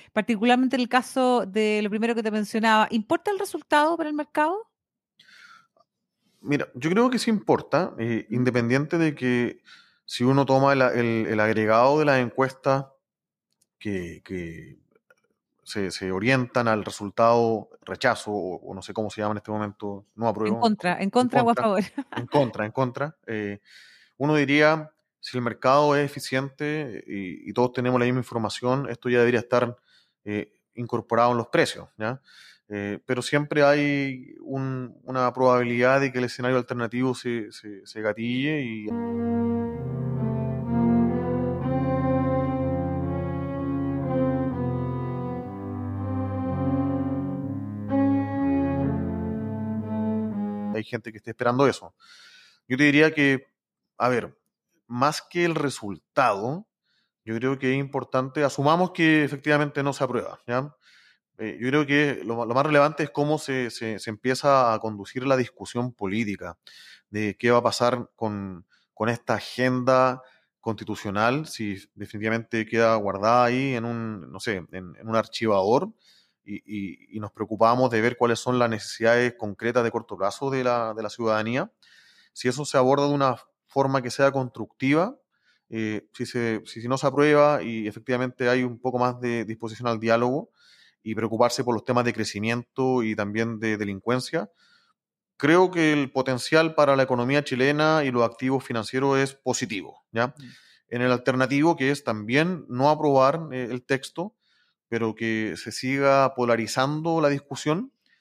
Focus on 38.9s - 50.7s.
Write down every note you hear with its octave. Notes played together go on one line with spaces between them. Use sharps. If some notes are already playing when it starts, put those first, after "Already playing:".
Already playing: G2 A#3
E2 C3
A3
F2 C3 A#3
B3
F2 C#3 C4
F2 C#3
C#4
F2 C#3
C4
F2 C3 B3
G2
C4
F#2 C#3
G#2
C#4
F2 C#3
A3
G#2
A3
G#2 G#3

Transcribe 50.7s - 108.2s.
hay gente que esté esperando eso. Yo te diría que, a ver, más que el resultado, yo creo que es importante, asumamos que efectivamente no se aprueba, ¿ya? Eh, yo creo que lo, lo, más relevante es cómo se, se, empieza a conducir la discusión política de qué va a pasar con, con esta agenda constitucional, si definitivamente queda guardada ahí en un, no sé, en, un archivador y, y, nos preocupamos de ver cuáles son las necesidades concretas de corto plazo de la, de la ciudadanía, si eso se aborda de una forma que sea constructiva, eh, si, se, si, no se aprueba y efectivamente hay un poco más de disposición al diálogo y preocuparse por los temas de crecimiento y también de delincuencia, creo que el potencial para la economía chilena y los activos financieros es positivo, ¿ya? Mm. En el alternativo, que es también no aprobar eh, el texto, pero que se siga polarizando la discusión